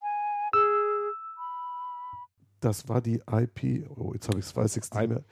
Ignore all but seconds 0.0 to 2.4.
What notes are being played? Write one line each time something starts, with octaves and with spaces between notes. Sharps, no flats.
G#5
G#4 E6
B5